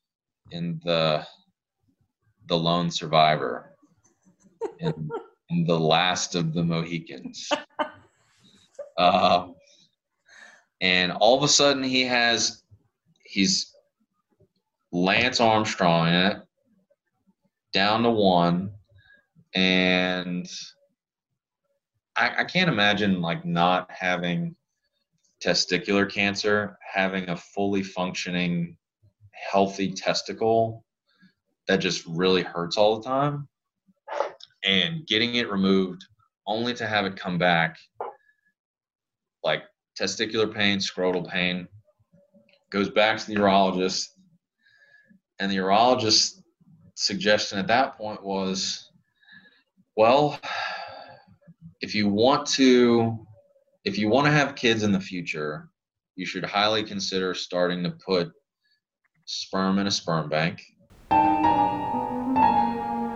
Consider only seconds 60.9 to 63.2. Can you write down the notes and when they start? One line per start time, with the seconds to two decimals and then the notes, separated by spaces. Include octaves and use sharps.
61.11 D#4 G5 A5
61.44 D4 G#5 A#5
61.93 B3
62.10 B3
62.26 C4
62.36 A5
62.42 A#3 G#5 A#5